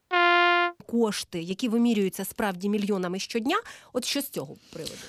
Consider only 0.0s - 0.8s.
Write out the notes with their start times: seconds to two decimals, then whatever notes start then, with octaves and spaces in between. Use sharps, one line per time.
0.12 F4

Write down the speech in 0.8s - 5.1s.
кошти, які вимірюються справді мільйонами щодня? От що з цього приводу?